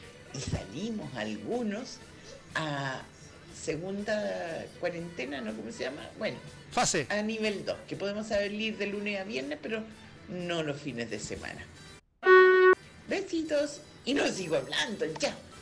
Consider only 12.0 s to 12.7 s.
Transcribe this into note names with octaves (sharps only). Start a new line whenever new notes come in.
F#4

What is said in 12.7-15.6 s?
Besitos y no sigo hablando, ya.